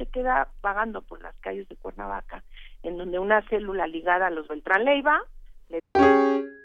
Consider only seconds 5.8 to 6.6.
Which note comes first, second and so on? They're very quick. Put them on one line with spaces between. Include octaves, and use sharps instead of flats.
G4 C#4 G#4